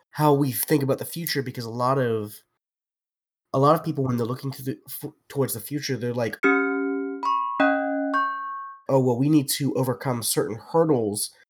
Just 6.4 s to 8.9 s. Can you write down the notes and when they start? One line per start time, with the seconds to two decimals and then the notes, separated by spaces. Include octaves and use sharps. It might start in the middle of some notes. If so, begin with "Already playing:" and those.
6.43 C#4 G4 F6 C#7
7.23 B5 C#6
7.60 C#4 D#5 G5 F#6
8.14 C#6 G6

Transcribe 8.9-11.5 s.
"Oh, well, we need to overcome certain hurdles